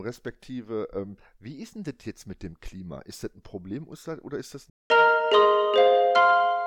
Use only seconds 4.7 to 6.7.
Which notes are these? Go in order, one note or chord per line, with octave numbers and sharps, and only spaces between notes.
A#4 D#5 A#5 F6
G#4 D#5 C6 D#6
G#4 C5 F5
F5 C6 F6